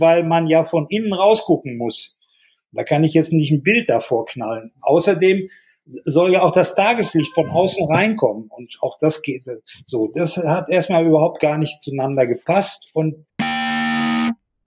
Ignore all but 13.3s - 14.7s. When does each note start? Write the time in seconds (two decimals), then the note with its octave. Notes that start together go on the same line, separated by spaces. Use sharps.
13.40 A#3 G5